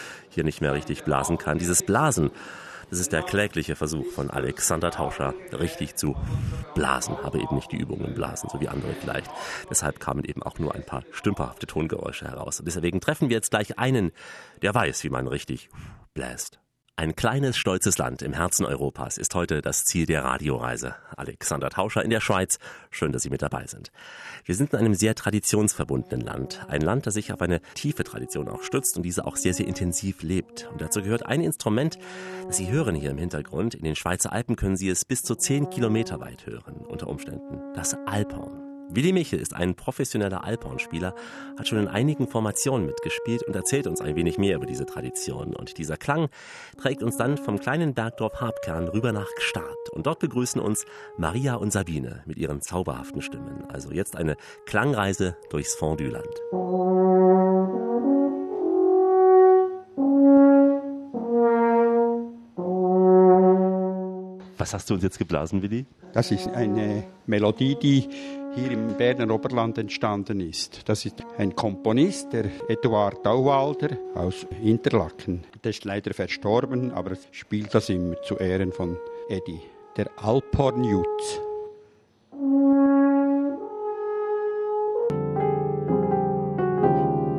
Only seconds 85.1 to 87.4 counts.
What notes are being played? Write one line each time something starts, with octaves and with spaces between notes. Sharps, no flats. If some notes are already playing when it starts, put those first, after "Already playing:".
Already playing: F2 D3 G3 A4
G4
G#4
F2 D3 G3 G#4
G#4
G4
F#4
G#4
D#2 C#3 F3 G#3 G4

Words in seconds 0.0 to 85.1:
hier nicht mehr richtig blasen kann. Dieses Blasen, das ist der klägliche Versuch von Alexander Tauscher, richtig zu blasen, aber eben nicht die Übungen blasen, so wie andere vielleicht. Deshalb kamen eben auch nur ein paar stümperhafte Tongeräusche heraus. Und deswegen treffen wir jetzt gleich einen, der weiß, wie man richtig bläst. Ein kleines, stolzes Land im Herzen Europas ist heute das Ziel der Radioreise. Alexander Tauscher in der Schweiz. Schön, dass Sie mit dabei sind. Wir sind in einem sehr traditionsverbundenen Land. Ein Land, das sich auf eine tiefe Tradition auch stützt und diese auch sehr, sehr intensiv lebt. Und dazu gehört ein Instrument, das Sie hören hier im Hintergrund. In den Schweizer Alpen können Sie es bis zu zehn Kilometer weit hören, unter Umständen. Das Alphorn. Willi Michel ist ein professioneller Alphornspieler, hat schon in einigen Formationen mitgespielt und erzählt uns ein wenig mehr über diese Tradition. Und dieser Klang trägt uns dann vom kleinen Bergdorf Habkern rüber nach Gstaad. Und dort begrüßen uns Maria und Sabine mit ihren zauberhaften Stimmen. Also jetzt eine Klangreise durchs Fondue-Land. Was hast du uns jetzt geblasen, Willi? Das ist eine Melodie, die hier im Berner Oberland entstanden ist. Das ist ein Komponist, der Eduard Dauwalder aus Interlaken. Der ist leider verstorben, aber spielt das immer zu Ehren von Eddie. Der Alphorn Jutz.